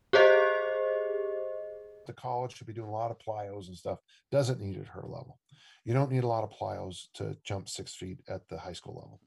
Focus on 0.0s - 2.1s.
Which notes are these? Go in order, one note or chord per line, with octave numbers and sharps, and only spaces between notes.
G4 G#4 C5 D#5